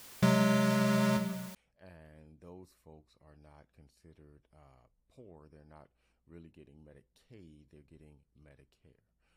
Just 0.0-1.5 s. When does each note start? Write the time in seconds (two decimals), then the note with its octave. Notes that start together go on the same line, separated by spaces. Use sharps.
0.22 C3 F#3 G#3